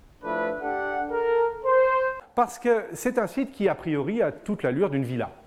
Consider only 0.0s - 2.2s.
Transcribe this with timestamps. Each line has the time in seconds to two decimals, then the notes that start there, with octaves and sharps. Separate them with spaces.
0.23 F3 A3 D4 E4 A4 B4
0.61 D4 G4 A4 F#5
1.10 A4 A#4
1.66 C5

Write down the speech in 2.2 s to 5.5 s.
Parce que c'est un site qui a priori a toute l'allure d'une villa,